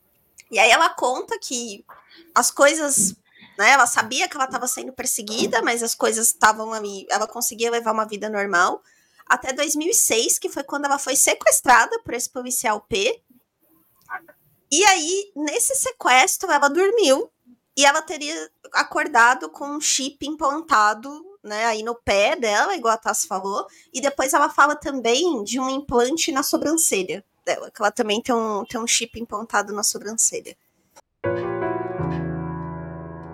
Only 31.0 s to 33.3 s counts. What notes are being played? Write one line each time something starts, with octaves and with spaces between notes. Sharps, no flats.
A#2 F3 B4 C#5
F4 G4
E4 F#4
E2 C#3 E3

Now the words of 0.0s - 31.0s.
E aí ela conta que as coisas né? Ela sabia que ela estava sendo perseguida, mas as coisas estavam ali, ela conseguia levar uma vida normal. Até 2006, que foi quando ela foi sequestrada por esse policial P. E aí, nesse sequestro, ela dormiu e ela teria acordado com um chip implantado, né, aí no pé dela, igual a Tassi falou. E depois ela fala também de um implante na sobrancelha dela, que ela também tem um, tem um chip implantado na sobrancelha.